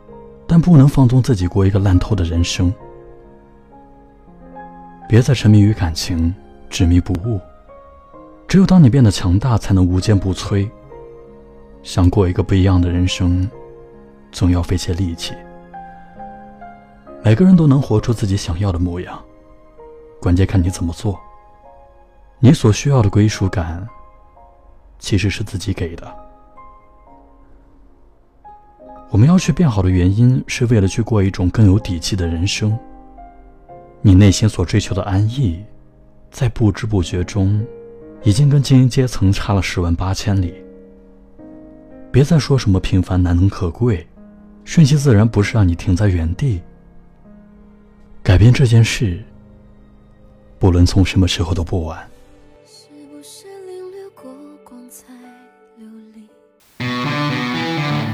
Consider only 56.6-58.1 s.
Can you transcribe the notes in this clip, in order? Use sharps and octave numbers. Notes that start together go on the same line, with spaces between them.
B2
D3
B2
E3
D3
A2